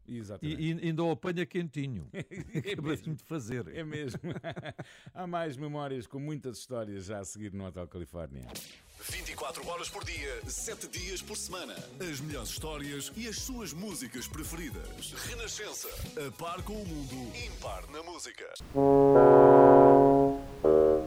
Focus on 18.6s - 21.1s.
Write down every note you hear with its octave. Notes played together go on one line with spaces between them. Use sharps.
C#3
B2
D#2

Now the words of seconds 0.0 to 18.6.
E, e ainda o apanha quentinho. Acabei de fazer. É mesmo. Há mais memórias com muitas histórias já a seguir no Hotel Califórnia. 24 horas por dia, 7 dias por semana. As melhores histórias e as suas músicas preferidas. Renascença. A par com o mundo. Impar na música.